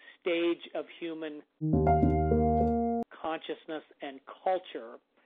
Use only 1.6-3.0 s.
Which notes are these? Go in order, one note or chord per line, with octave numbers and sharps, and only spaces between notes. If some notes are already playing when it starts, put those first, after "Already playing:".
Already playing: D#3
D#2
F5
D#2
A#3
A#3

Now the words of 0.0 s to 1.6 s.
stage of human